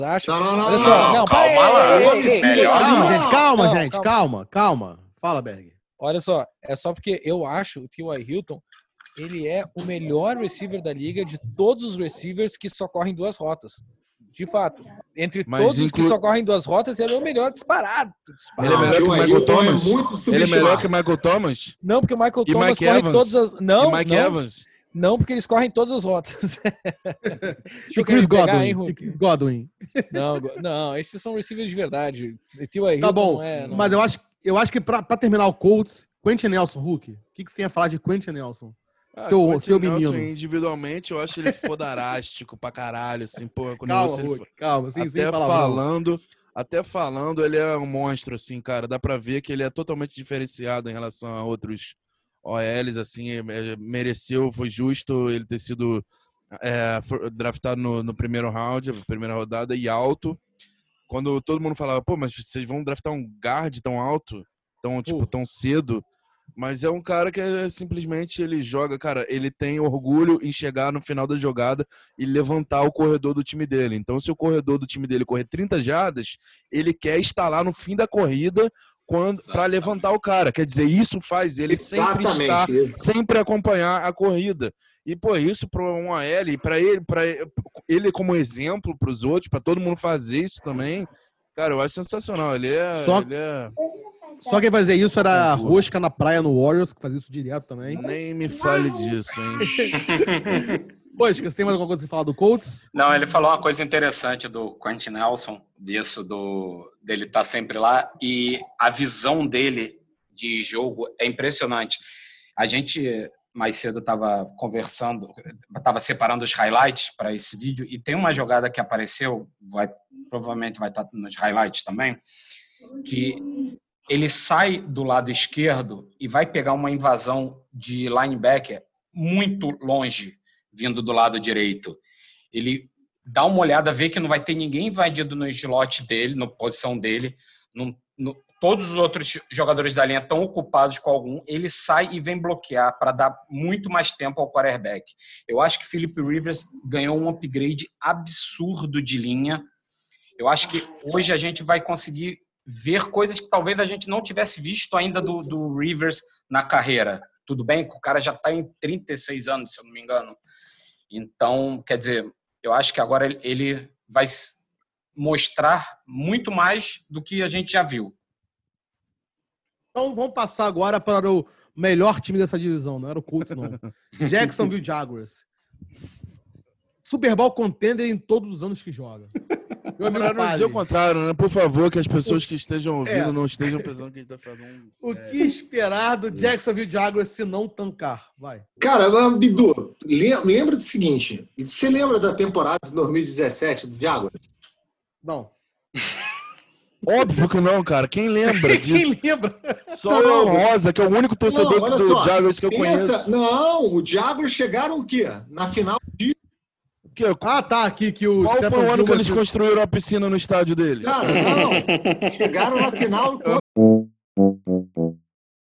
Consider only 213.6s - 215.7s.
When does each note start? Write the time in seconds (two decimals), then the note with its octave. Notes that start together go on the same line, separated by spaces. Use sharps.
213.77 A2
214.37 G2
214.67 F#2
214.96 E2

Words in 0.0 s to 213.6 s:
acham? Não, não, não. Olha não, só, não. não, calma lá. ei, ei, ei, Melhor ei, Calma, gente, calma, não, gente, calma, calma. Fala, Berg. Olha só, é só porque eu acho o T.Y. Hilton, ele é o melhor receiver da liga de todos os receivers que só correm duas rotas. De fato, entre Mas todos os que inclu- só correm duas rotas, ele é o melhor disparado. disparado. Ele é melhor que o Tio Michael é Thomas? Ele é melhor que o Michael Thomas? Não, porque o Michael E Thomas Mike corre Evans? todas as. Não, e Mike não, Evans? não, porque eles correm todas as rotas. E Chris pegar, Godwin. Chris Godwin. Não, não, esses são receivers de verdade. Hilton Tá bom, não é, não- mas eu acho, eu acho que pra, pra terminar o Colts, Quentin Nelson, Hulk, o que, que você tem a falar de Quentin Nelson? Seu, Quentin seu Nelson, menino. individualmente, eu acho ele fodarástico pra caralho, assim, porra. Quando Calma, ele Hulk, calma, sem, sem até palavrão. falando, até falando, ele é um monstro, assim, cara. Dá pra ver que ele é totalmente diferenciado em relação a outros OLs, assim, é- é- mereceu, foi justo ele ter sido é, draftado no, no primeiro round, primeira rodada, e alto. Quando todo mundo falava, pô, mas vocês vão draftar um guard tão alto, tão, tipo, Pô. tão cedo. Mas é um cara que é, simplesmente ele joga, cara, ele tem orgulho em chegar no final da jogada e levantar o corredor do time dele. Então, se o corredor do time dele correr 30 jardas, ele quer estar lá no fim da corrida quando para Exatamente. levantar o cara. Quer dizer, isso faz ele sempre estar, Exatamente. Ex- sempre acompanhar a corrida. E pô, isso para um AL, para ele, para ele como exemplo para os outros, para todo mundo fazer isso também. Cara, eu acho sensacional. Ele é, Só- ele é... Só quem fazia isso era. Rosca na praia no Warriors, que fazia isso direto também. nem me fale disso, hein? Pois, você tem mais alguma coisa pra falar do Colts? Não, ele falou uma coisa interessante do Quentin Nelson, disso do dele estar sempre lá e a visão dele de jogo é impressionante. A gente mais cedo estava conversando, estava separando os highlights para esse vídeo e tem uma jogada que apareceu, vai provavelmente vai estar nos highlights também, que ele sai do lado esquerdo e vai pegar uma invasão de linebacker muito longe vindo do lado direito. Ele dá uma olhada, vê que não vai ter ninguém invadido no slot dele, na posição dele. Não- no- todos os outros jogadores da linha estão ocupados com algum. Ele sai e vem bloquear para dar muito mais tempo ao quarterback. Eu acho que Philip Rivers ganhou um upgrade absurdo de linha. Eu acho que hoje a gente vai conseguir ver coisas que talvez a gente não tivesse visto ainda do, do Rivers na carreira. Tudo bem que o cara já está em 36 anos, se eu não me engano. Então, quer dizer, eu acho que agora ele vai mostrar muito mais do que a gente já viu. Então vamos passar agora para o melhor time dessa divisão, não era o Colts, não. Jacksonville Jaguars. Super Bowl contender em todos os anos que joga. Meu amigo não dizer o contrário, né? Por favor, que as pessoas que estejam ouvindo É. não estejam pensando que a gente tá falando. O que esperar do Jacksonville Jaguars se não tancar? Vai. Cara, mas, Bidu, lem- lembra do seguinte: você lembra da temporada de 2017 do Jaguars? Não. Óbvio que não, cara. Quem lembra disso? Quem lembra? Só Não, o Rosa, que é o único torcedor Não, do só, Jaguars que eu Pensa- conheço. Não, o Jaguars chegaram o quê? Na final de. Que- Ah, tá, aqui que o Qual foi Stephen o ano que eles construíram a piscina no estádio deles? Cara, não. Chegaram na final O contra